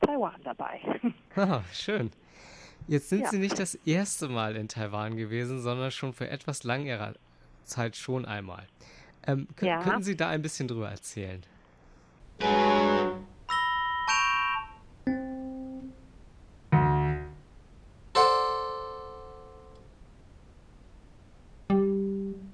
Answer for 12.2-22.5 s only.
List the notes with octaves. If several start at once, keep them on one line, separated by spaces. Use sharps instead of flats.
G2 F#3 G#3 B4 G#5
B5 E6 A#6 G7
A5 C#6 G6 D7 E7 F7
C4
D2
A4 C5 D5 F#5
G3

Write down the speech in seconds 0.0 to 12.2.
Taiwan dabei. Ah, schön. Jetzt sind ja. Sie nicht das erste Mal in Taiwan gewesen, sondern schon für etwas längerer Zeit schon einmal. Ähm, ja. Könnten Sie da ein bisschen drüber erzählen?